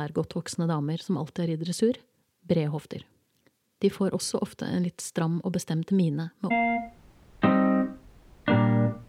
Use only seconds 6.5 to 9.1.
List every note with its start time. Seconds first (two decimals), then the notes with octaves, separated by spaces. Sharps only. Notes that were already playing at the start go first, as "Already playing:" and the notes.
Already playing: A#3 F5
7.43 G3 C4 D#4
8.48 A#2 G3 A#3 D4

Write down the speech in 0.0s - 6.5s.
er godt voksne damer som alltid er i dressur, brede hofter. De får også ofte en litt stram og bestemt mine med